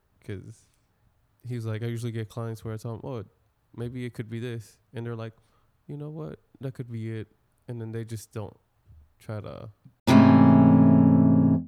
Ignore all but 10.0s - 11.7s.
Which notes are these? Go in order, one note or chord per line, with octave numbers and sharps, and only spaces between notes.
G#2 C3 E3 G3 A3 C#4